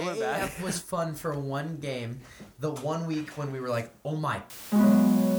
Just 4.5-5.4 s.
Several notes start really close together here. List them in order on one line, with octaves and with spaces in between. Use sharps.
G#3 F#4 B3 F#3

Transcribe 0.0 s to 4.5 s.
weren't AAF bad. was fun for one game. The one week when we were like, "Oh my